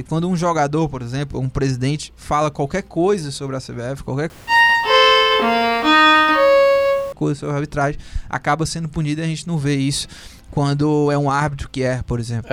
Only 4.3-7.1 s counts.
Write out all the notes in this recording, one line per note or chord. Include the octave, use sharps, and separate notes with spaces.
A#5
A4 C5
A#3
D#4
C#5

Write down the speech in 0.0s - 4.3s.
E quando um jogador, por exemplo, um presidente, fala qualquer coisa sobre a CBF, qualquer